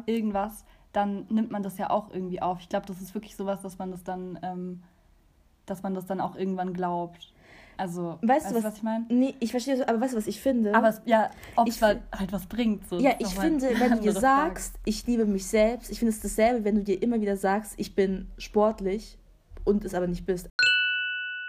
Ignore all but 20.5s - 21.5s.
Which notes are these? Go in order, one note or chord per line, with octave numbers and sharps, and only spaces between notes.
F#6 E7 F#7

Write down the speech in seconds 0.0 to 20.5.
irgendwas, dann nimmt man das ja auch irgendwie auf. Ich glaube, das ist wirklich sowas, dass man das dann, ähm, dass man das dann auch irgendwann glaubt. Also, weißt, weißt du, was, was ich meine? Nee, ich verstehe das, aber weißt du, was ich finde? Aber es, ja, ob ich, es halt, halt was bringt. So, ja, ich finde, wenn du dir sagst, Frage. ich liebe mich selbst, ich finde es dasselbe, wenn du dir immer wieder sagst, ich bin sportlich und es aber nicht bist.